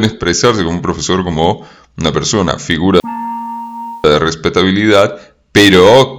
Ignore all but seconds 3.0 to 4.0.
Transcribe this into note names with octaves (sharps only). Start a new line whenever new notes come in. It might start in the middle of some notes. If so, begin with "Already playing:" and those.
A#3 A5 A#5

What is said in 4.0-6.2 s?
de respetabilidad, pero